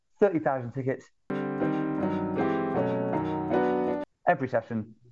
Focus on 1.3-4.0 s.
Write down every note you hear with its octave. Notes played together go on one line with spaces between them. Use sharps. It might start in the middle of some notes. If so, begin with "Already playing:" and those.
Already playing: D3 G3 C4
D#3 G3 C4
G2 D#3 F#3
E3 G#3 C4 E4 G4
B2 F#3 A3 C#4
F#2 D#3 F#3
F#3 B3 D4 F#4 B4
D4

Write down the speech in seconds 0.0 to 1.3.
30,000 tickets,